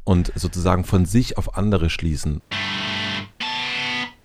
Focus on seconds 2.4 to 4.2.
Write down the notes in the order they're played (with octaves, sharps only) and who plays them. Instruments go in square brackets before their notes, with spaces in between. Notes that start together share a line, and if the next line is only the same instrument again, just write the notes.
[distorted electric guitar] G2 A3
B3 A5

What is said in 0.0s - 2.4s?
Und sozusagen von sich auf andere schließen.